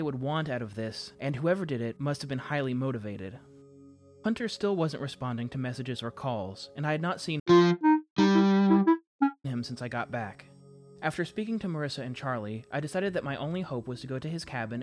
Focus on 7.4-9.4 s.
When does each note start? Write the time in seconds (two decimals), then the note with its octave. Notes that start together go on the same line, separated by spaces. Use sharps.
7.49 F3 F4
7.83 D#4
8.18 G3 D#4
8.35 E4
8.70 E4
8.87 E4
9.22 C#4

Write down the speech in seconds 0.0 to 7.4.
would want out of this, and whoever did it must have been highly motivated. Hunter still wasn't responding to messages or calls, and I had not seen